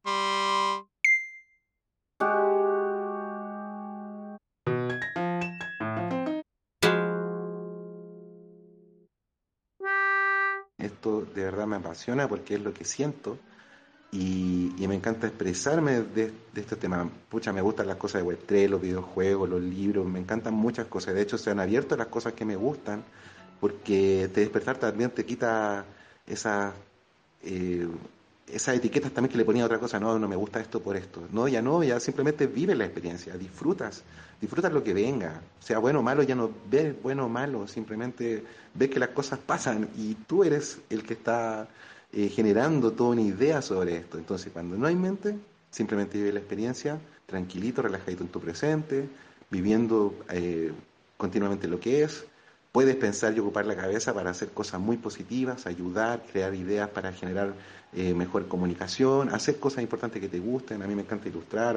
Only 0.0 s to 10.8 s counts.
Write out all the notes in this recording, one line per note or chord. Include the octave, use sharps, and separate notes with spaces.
G3 C6
C7
G#3 F#4 G4
B2
G#6
A#6
F3
E7
G#6
A2
F3
C4
D#4
F3 G#3 F#4 B5
G4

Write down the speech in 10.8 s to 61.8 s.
esto de verdad me apasiona porque es lo que siento y, me encanta expresarme de, este tema. Pucha, me gustan las cosas de Web3, los videojuegos, los libros, me encantan muchas cosas. De hecho, se han abierto las cosas que me gustan porque te despertar también te quita esa... Eh, esas etiquetas también que le ponía otra cosa, no, no me gusta esto por esto. No, ya no, ya simplemente vive la experiencia, disfrutas, disfrutas lo que venga. Sea bueno o malo, ya no ves bueno o malo, simplemente ves que las cosas pasan y tú eres el que está eh, generando toda una idea sobre esto. Entonces, cuando no hay mente, simplemente vive la experiencia, tranquilito, relajadito en tu presente, viviendo eh, continuamente lo que es, Puedes pensar y ocupar la cabeza para hacer cosas muy positivas, ayudar, crear ideas para generar eh, mejor comunicación, hacer cosas importantes que te gusten. A mí me encanta ilustrar,